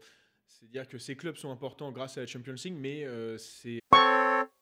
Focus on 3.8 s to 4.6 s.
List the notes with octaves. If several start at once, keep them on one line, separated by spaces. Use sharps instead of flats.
C4 A4 C#5 C#6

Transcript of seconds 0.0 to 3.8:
Euh, C'est-à-dire que ces clubs sont importants grâce à la Champions League, mais euh, c'est.